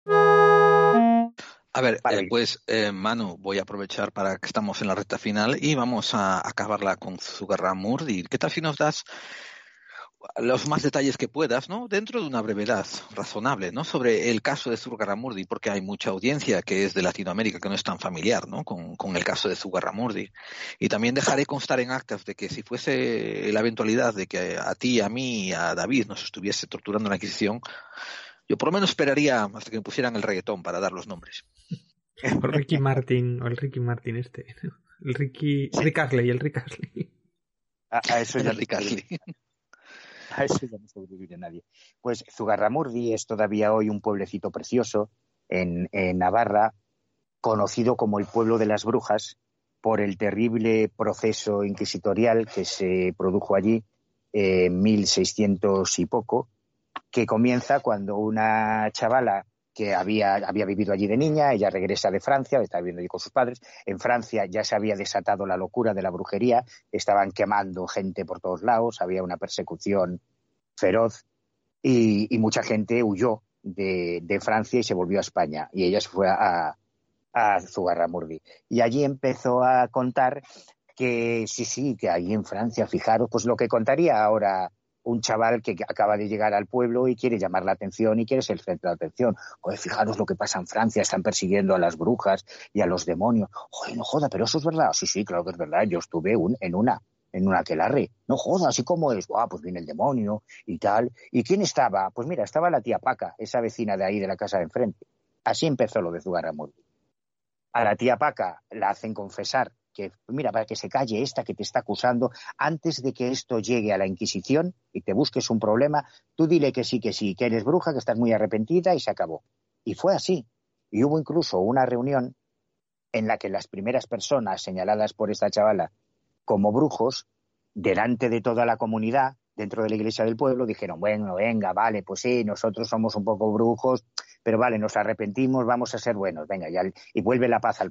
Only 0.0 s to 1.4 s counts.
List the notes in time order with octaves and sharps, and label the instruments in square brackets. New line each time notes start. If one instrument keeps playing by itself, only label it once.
[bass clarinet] E3 [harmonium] G#4
[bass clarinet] A#3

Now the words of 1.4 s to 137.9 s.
a ver, eh, pues eh, Manu, voy a aprovechar para que estamos en la recta final y vamos a acabarla con Zugarramurdi. ¿Qué tal si nos das los más detalles que puedas, ¿no? Dentro de una brevedad razonable, ¿no? Sobre el caso de Zugarramurdi, porque hay mucha audiencia que es de Latinoamérica que no es tan familiar, ¿no? Con, con el caso de Zugarramurdi. Y también dejaré constar en actas de que si fuese la eventualidad de que a ti, a mí y a David nos estuviese torturando en la Inquisición, yo por lo menos esperaría hasta que me pusieran el reggaetón para dar los nombres. O Ricky Martin, o el Ricky Martin este. El Ricky, Rick Astley, el Rick Astley. A, eso ya Rick Astley. Eso ya no nadie. Pues Zugarramurdi es todavía hoy un pueblecito precioso en, en Navarra, conocido como el pueblo de las brujas por el terrible proceso inquisitorial que se produjo allí en 1600 y poco, que comienza cuando una chavala que había, había vivido allí de niña, ella regresa de Francia, está viviendo allí con sus padres. En Francia ya se había desatado la locura de la brujería, estaban quemando gente por todos lados, había una persecución feroz y, mucha gente huyó de, Francia y se volvió a España. Y ella se fue a, a Zugarramurdi. Y allí empezó a contar que sí, sí, que ahí en Francia, fijaros, pues lo que contaría ahora un chaval que acaba de llegar al pueblo y quiere llamar la atención y quiere ser el centro de atención. Oye, fijaros lo que pasa en Francia, están persiguiendo a las brujas y a los demonios. Oye, no joda, pero eso es verdad. Sí, sí, claro que es verdad. Yo estuve un, en una, en una aquelarre. No joda, así como es. Ah, pues viene el demonio y tal. ¿Y quién estaba? Pues mira, estaba la tía Paca, esa vecina de ahí de la casa de enfrente. Así empezó lo de Zugarramurdi. A la tía Paca la hacen confesar que, mira, para que se calle esta que te está acusando, antes de que esto llegue a la Inquisición y te busques un problema, tú dile que sí, que sí, que eres bruja, que estás muy arrepentida y se acabó. Y fue así. Y hubo incluso una reunión en la que las primeras personas señaladas por esta chavala como brujos, delante de toda la comunidad, dentro de la iglesia del pueblo, dijeron, bueno, venga, vale, pues sí, nosotros somos un poco brujos, pero vale, nos arrepentimos, vamos a ser buenos, venga, ya, y vuelve la paz al